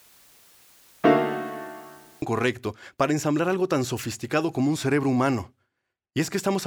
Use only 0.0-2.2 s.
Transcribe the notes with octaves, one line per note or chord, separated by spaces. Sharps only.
D3 A3 A#3 D#4 F#4 F5